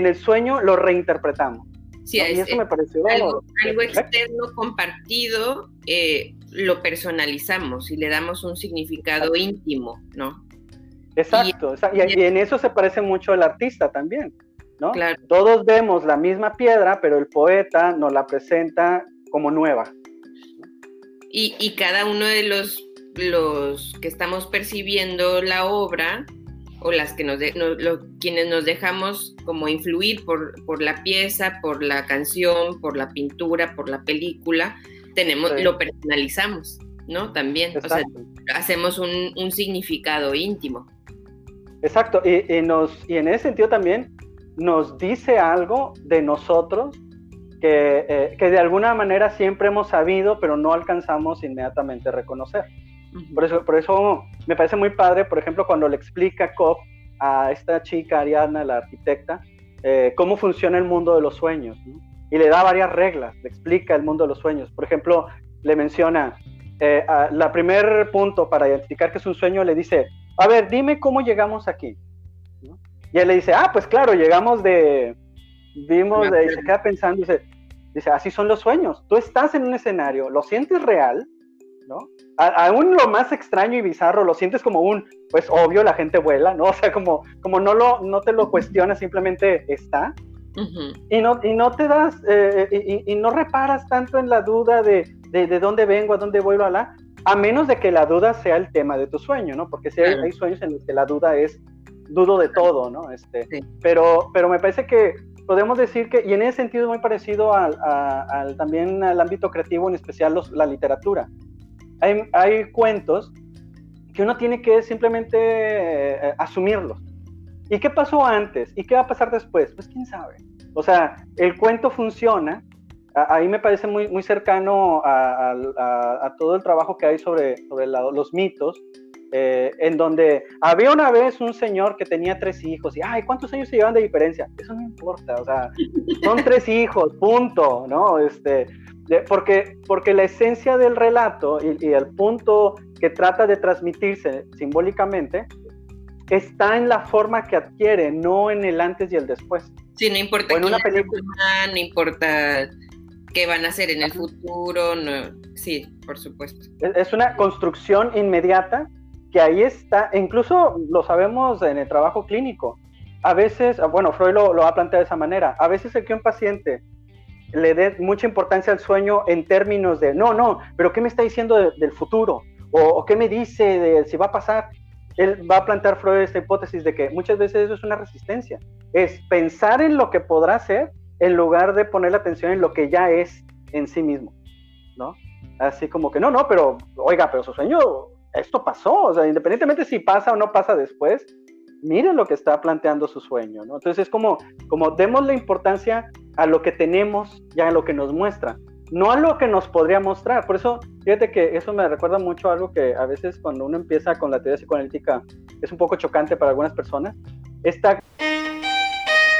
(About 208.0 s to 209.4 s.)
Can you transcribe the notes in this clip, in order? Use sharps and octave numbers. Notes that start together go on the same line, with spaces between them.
D#4
G5
D#5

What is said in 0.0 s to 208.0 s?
en el sueño lo reinterpretamos. Sí, y eso me pareció algo, algo externo compartido eh, lo personalizamos y le damos un significado íntimo, ¿no? Exacto, y, en eso se parece mucho el artista también, ¿no? Claro. Todos vemos la misma piedra, pero el poeta nos la presenta como nueva. Y, cada uno de los, los que estamos percibiendo la obra o las que nos, quienes nos dejamos como influir por, por la pieza, por la canción, por la pintura, por la película, tenemos, lo personalizamos, ¿no? También, o sea, hacemos un, significado íntimo. Exacto, y, nos, y en ese sentido también nos dice algo de nosotros que, eh, que, de alguna manera siempre hemos sabido, pero no alcanzamos inmediatamente a reconocer. por, eso, por eso me parece muy padre, por ejemplo, cuando le explica Cobb a esta chica, Ariadna, la arquitecta, eh, cómo funciona el mundo de los sueños. ¿no? y le da varias reglas, le explica el mundo de los sueños. Por ejemplo, le menciona, eh, la primer punto para identificar que es un sueño, le dice, a ver, dime cómo llegamos aquí. Y él le dice, ah, pues claro, llegamos de, vimos, de, y se queda pensando, dice, dice, así son los sueños. Tú estás en un escenario, lo sientes real, ¿no? aún lo más extraño y bizarro lo sientes como un, pues obvio, la gente vuela, ¿no? O sea, como, como no, lo, no te lo cuestionas, simplemente está y, no, y no te das, eh, y, no reparas tanto en la duda de, de, dónde vengo, a dónde voy, a a menos de que la duda sea el tema de tu sueño, ¿no? Porque si hay, sueños en los que la duda es, dudo de todo, ¿no? Este, pero, pero me parece que podemos decir que, y en ese sentido es muy parecido al, al también al ámbito creativo, en especial los, la literatura. Hay, hay, cuentos que uno tiene que simplemente eh, asumirlos ¿Y qué pasó antes? ¿Y qué va a pasar después? Pues quién sabe. O sea, el cuento funciona. ahí me parece muy, muy cercano a, todo el trabajo que hay sobre, sobre los mitos, eh, en donde había una vez un señor que tenía tres hijos y, ay, ¿cuántos años se llevan de diferencia? Eso no importa, o sea, son tres hijos, punto, ¿no? Este, porque, porque la esencia del relato y, y el punto que trata de transmitirse simbólicamente está en la forma que adquiere, no en el antes y el después. Sí, no importa en una película, no importa qué van a hacer en el futuro, no, sí, por supuesto. Es una construcción inmediata que ahí está, incluso lo sabemos en el trabajo clínico. A veces, bueno, Freud lo, lo ha planteado de esa manera, a veces el que un paciente le dé mucha importancia al sueño en términos de, no, no, pero ¿qué me está diciendo del futuro? O, o, qué me dice de si va a pasar? él va a plantear Freud esta hipótesis de que muchas veces eso es una resistencia, es pensar en lo que podrá ser en lugar de poner la atención en lo que ya es en sí mismo, ¿no? Así como que no, no, pero oiga, pero su sueño, esto pasó, o sea, independientemente si pasa o no pasa después, miren lo que está planteando su sueño, ¿no? Entonces es como, como demos la importancia a lo que tenemos y a lo que nos muestra, no a lo que nos podría mostrar. Por eso, fíjate que eso me recuerda mucho a algo que a veces cuando uno empieza con la teoría psicoanalítica es un poco chocante para algunas personas. Esta